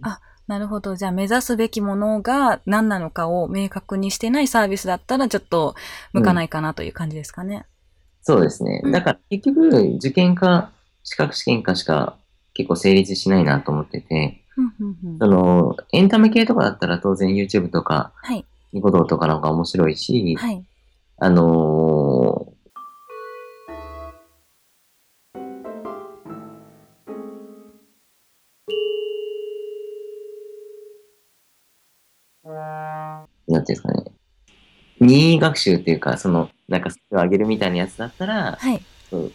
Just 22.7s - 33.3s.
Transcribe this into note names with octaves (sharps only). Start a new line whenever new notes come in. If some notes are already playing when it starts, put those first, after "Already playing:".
D6
A4 B4 C#6
D2 D#4 E4 G#4 B4 E5
G3 C4 F#4 B4 F#5
A3 A#3 D#4 C5 E5
G4 G#4 E5 F5 C6 D6
G#1 A2 E3 E4 E6
G#3 A3 C4 C#4 G#4 D#5
G#4 A4 F7 F#7
D#3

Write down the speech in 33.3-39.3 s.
なんていうんですかね。任意学習っていうか、その、なんかを上げるみたいなやつだったら、はい。